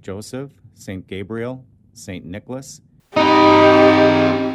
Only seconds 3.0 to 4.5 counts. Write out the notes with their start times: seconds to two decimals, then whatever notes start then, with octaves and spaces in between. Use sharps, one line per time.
3.17 C4 D#4 G4 D#5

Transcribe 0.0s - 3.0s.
Joseph, St. Gabriel, St. Nicholas,